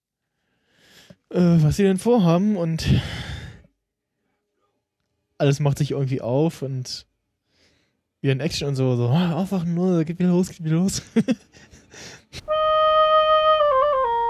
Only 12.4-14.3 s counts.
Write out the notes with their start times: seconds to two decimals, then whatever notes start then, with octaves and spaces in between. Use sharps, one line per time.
12.50 D#5
13.60 D5
13.72 C5
13.82 D5
13.93 C5
14.04 A#4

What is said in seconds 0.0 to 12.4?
was sie denn vorhaben und alles macht sich irgendwie auf und wie in Action und so, so, aufwachen, nur, geht wieder los, geht wieder los.